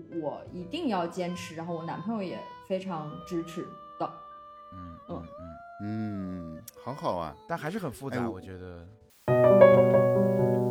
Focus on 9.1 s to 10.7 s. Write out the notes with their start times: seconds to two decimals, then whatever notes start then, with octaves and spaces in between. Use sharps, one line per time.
9.28 B2 D#5
9.44 D5
9.50 G3
9.61 C#5
9.72 B2
9.77 C#5
9.94 B2 C#5
10.15 G3
10.39 B2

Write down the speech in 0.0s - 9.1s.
我一定要坚持，然后我男朋友也非常支持的。嗯嗯嗯，嗯，好好啊，但还是很复杂，哎我我觉得。